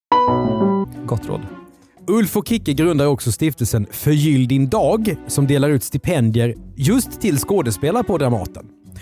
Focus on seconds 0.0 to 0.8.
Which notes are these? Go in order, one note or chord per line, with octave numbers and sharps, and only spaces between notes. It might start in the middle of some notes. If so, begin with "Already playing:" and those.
B3 B5
B1
A2
G3